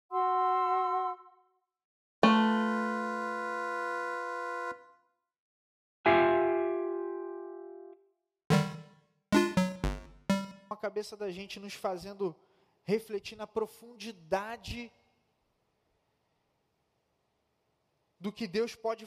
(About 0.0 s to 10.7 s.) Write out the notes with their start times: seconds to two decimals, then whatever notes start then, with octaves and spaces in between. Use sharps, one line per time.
0.12 F#4 F#5 C6 E6
2.23 A3 F4 B4
6.06 F4 G4 E5 G#5
8.50 D3 D#3 G3
9.32 G#3 D4 F4
9.57 F#3
9.84 G1
10.30 G3